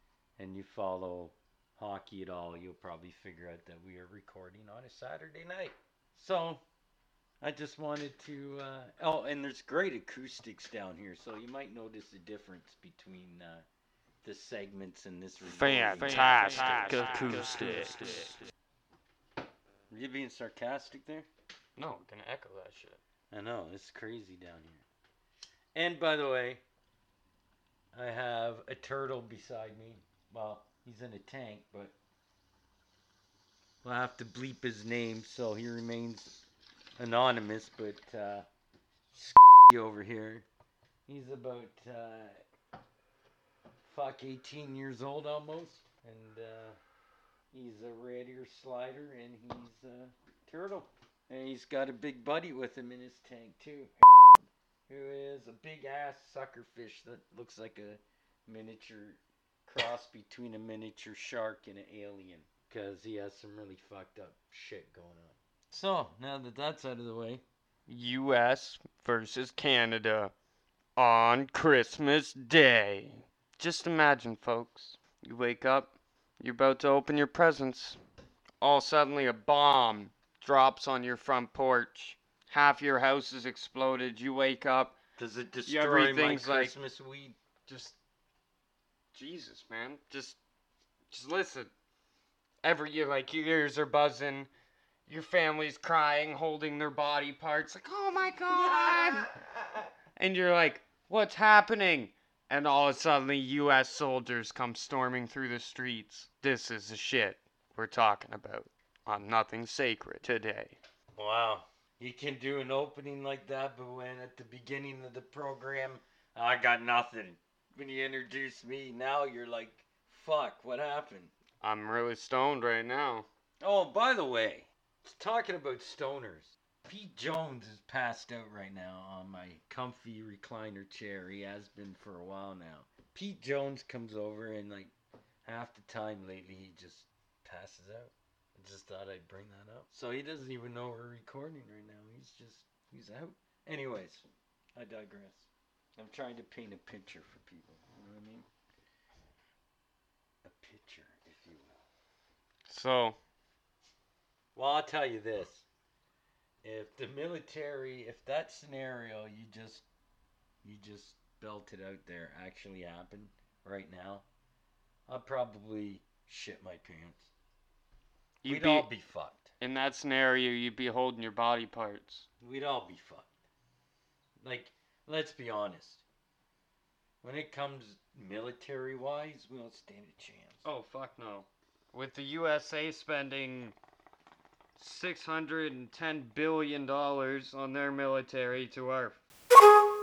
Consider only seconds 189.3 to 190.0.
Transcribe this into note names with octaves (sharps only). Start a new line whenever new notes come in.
B4
C#6
G#4